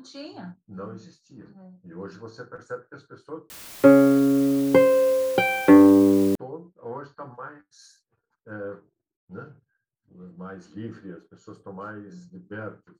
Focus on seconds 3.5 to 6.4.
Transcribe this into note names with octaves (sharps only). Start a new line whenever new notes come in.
C#3
C5
G5
G2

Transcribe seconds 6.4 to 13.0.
todas hoje está mais é, né mais livre as pessoas estão mais libertas